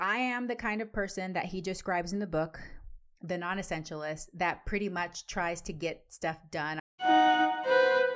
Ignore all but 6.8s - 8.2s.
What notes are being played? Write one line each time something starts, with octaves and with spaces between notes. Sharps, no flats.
D#4 F#5
B4 C5